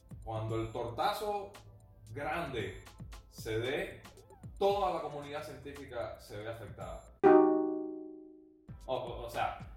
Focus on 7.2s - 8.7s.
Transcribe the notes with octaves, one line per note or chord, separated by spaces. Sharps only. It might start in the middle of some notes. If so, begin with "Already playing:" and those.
D#4 F#4 G4